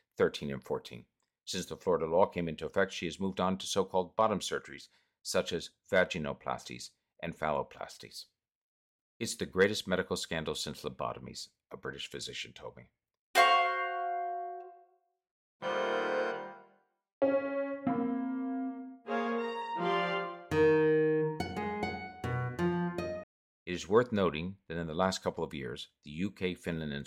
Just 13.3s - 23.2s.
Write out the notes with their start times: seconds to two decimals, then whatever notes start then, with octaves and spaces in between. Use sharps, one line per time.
13.35 F#4 C5 F5 C#6
15.62 D#3 G3 A3 A#3 F4 C5 F#5 G6
17.22 C#4
17.87 A#3 C4 B5
19.06 A#3 G#4 A#4 C5 C#5 F5
19.39 A#5
19.77 F3 G4 D5 F5 C6
20.51 D#3
21.40 F#5
21.56 G#3
21.83 F#5
22.24 B2
22.59 F3
22.98 D#5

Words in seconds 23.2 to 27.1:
It is worth noting that in the last couple of years, the UK, Finland, and